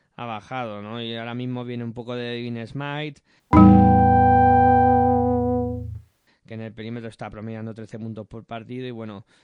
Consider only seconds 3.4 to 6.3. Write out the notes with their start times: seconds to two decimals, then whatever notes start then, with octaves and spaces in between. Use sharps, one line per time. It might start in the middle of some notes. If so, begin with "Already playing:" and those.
3.53 E2 A2 G3 B3 D#4 G5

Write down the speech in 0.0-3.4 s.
ha bajado, ¿no? Y ahora mismo viene un poco de Divine Smite,